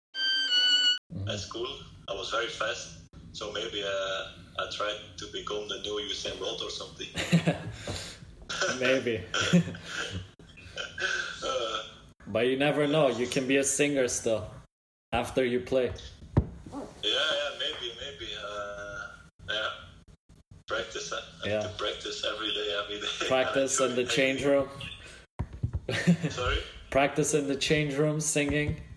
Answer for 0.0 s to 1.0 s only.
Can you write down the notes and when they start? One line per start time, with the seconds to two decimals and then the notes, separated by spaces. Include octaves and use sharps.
0.16 G6
0.50 F#6